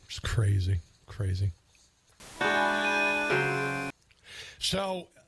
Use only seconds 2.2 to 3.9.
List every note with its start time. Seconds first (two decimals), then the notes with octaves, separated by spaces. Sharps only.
2.41 G#3 D4 E4 F#4 G#5 F#6 G6 A6
2.81 G6 D#7
3.30 C#3 F#3 C5 D7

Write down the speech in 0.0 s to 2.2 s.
It's crazy, crazy.